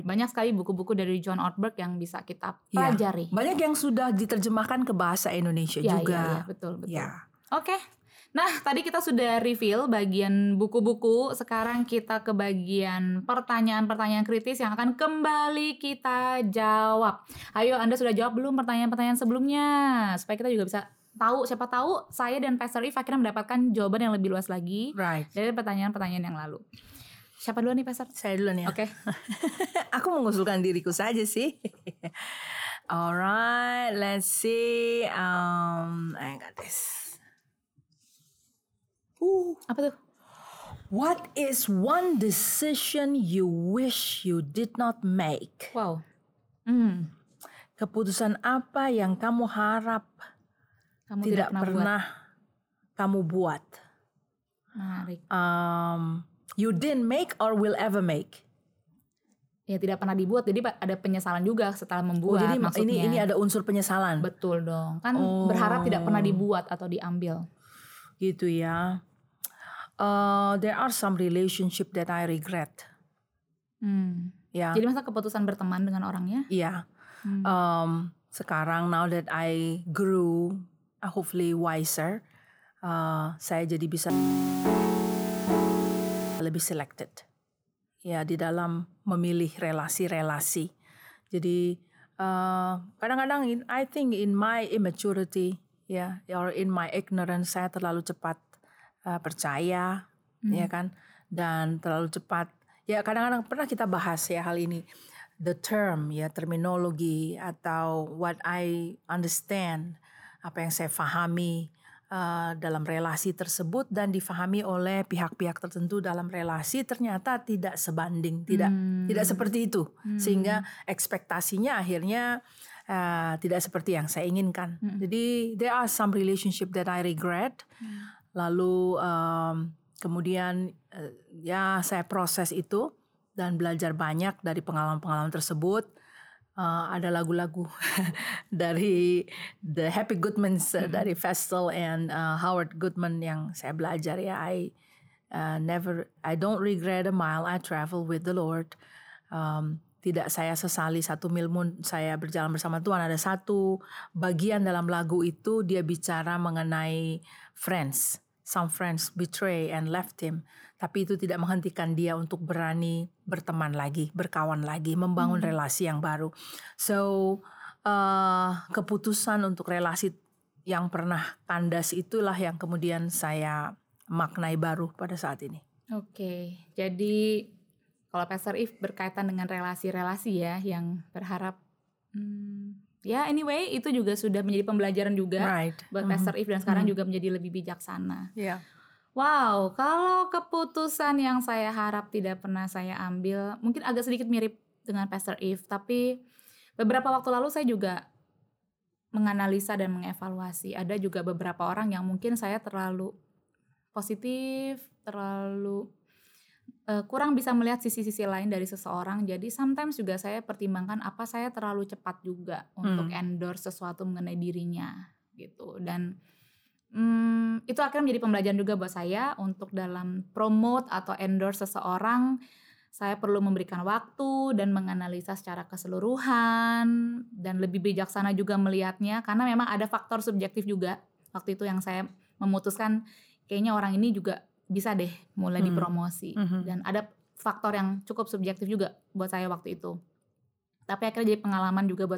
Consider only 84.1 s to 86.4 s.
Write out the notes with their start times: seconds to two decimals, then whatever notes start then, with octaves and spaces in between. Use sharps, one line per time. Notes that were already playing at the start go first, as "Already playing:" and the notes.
Already playing: C#3 F#3 C#4 F#4
84.65 F#3 A3 E4 G#4
85.47 F#3 A3 E4 G#4